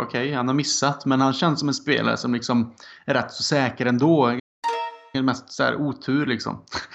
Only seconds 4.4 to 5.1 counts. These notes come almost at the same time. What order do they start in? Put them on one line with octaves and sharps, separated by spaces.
A#5 A#4 E5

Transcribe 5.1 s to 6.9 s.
Mest så här otur liksom.